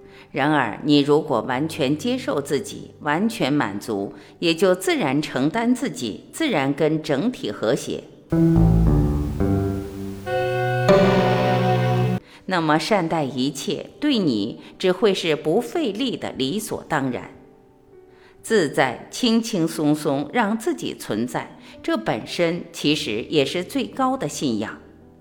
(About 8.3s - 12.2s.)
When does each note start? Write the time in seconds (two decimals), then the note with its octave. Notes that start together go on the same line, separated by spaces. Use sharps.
8.32 E3
8.56 A1
8.87 D2
9.40 G2
10.26 B2 F#4 C5
10.89 B1 G3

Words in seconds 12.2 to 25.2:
那么，善待一切，对你只会是不费力的理所当然。自在、轻轻松松，让自己存在，这本身其实也是最高的信仰。